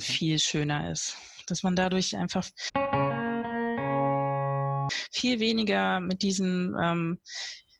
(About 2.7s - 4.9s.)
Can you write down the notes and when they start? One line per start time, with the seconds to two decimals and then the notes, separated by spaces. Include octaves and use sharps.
2.76 C#4
2.93 C#3 C#4
3.11 A#3
3.44 A#3
3.78 C#3 C#4